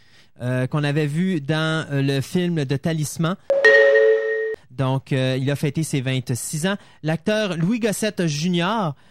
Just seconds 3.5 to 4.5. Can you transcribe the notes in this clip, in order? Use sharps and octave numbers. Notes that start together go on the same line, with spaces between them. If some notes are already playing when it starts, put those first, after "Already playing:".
Already playing: C#5
A4 A#6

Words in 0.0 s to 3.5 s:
euh, qu'on avait vu dans euh, le film de Talisman.